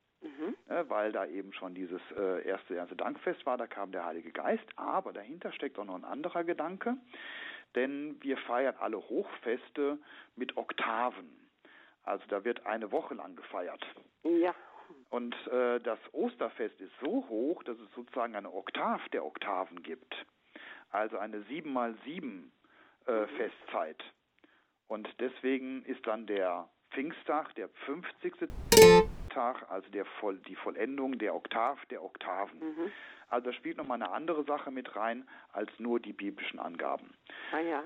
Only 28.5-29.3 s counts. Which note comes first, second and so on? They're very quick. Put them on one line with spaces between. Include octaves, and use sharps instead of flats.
A#4 A4 F3